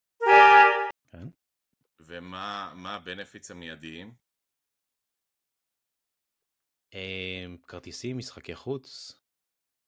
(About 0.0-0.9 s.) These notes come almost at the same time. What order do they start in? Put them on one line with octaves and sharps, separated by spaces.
A#4 G4 G#5 D5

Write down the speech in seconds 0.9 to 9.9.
כן? ומה מה הבנפיץ המיידיים? אה, כרטיסים, משחקי חוץ,